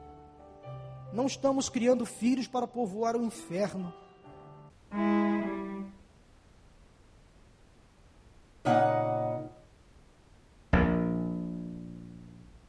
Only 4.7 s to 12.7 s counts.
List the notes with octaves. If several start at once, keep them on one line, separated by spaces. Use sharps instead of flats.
G#3 E4
G3
A#2 C#3 A#3 D#4 F#5
A#1 A#2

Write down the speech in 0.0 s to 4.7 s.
Não estamos criando filhos para povoar o inferno.